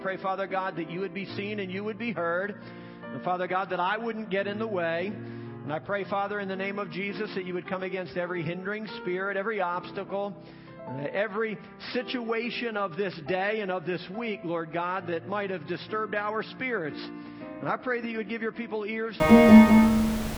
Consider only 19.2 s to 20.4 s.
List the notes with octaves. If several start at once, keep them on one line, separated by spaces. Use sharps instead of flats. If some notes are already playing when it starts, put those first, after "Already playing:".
Already playing: D#3 D#4
A#3
A3
A3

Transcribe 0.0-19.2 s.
pray, Father God, that you would be seen and you would be heard. And Father God, that I wouldn't get in the way. And I pray, Father, in the name of Jesus, that you would come against every hindering spirit, every obstacle, uh, every situation of this day and of this week, Lord God, that might have disturbed our spirits. And I pray that you would give your people ears